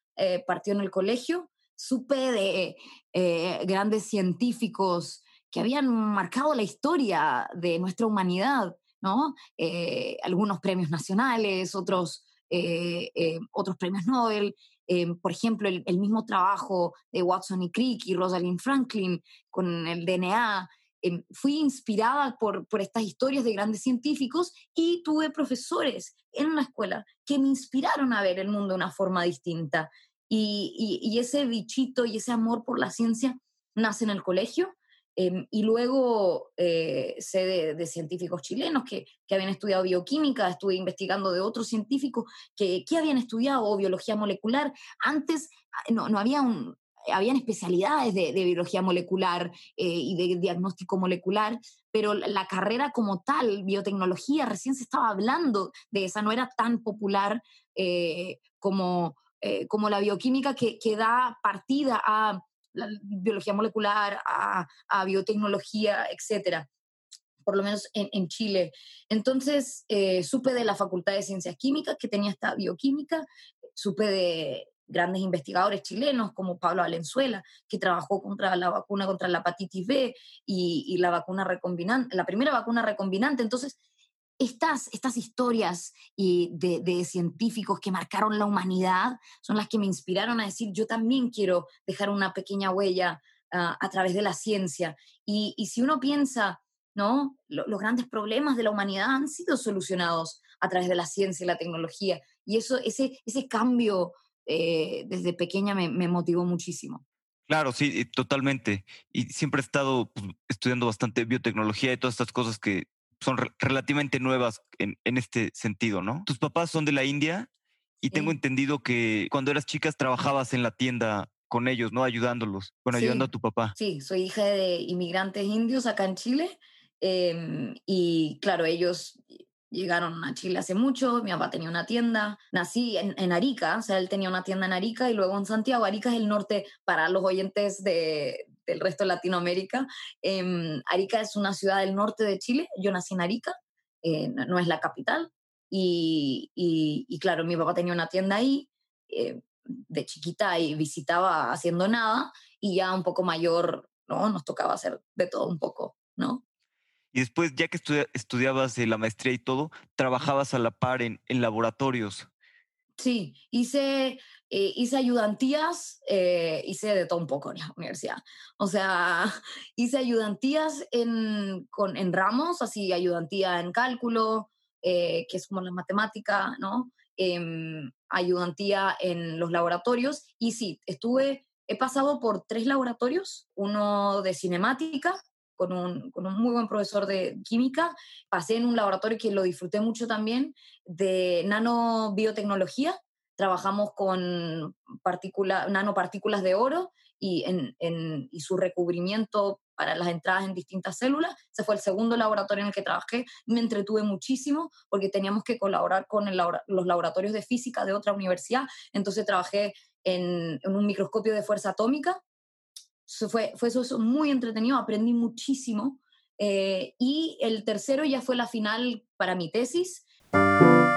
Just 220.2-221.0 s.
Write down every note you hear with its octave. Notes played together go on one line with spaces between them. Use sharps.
G2 D5 F5
D3 F3 B3